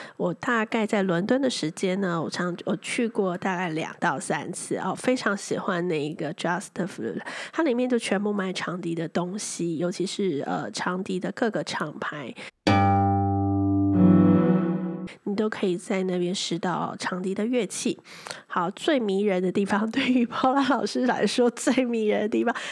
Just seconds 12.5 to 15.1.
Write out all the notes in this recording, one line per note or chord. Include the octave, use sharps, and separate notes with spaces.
G2
E3 F#3 B3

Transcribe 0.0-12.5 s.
我大概在伦敦的时间呢，我常我去过大概两到三次哦，非常喜欢那一个 Just Flute，它里面就全部卖长笛的东西，尤其是呃长笛的各个厂牌，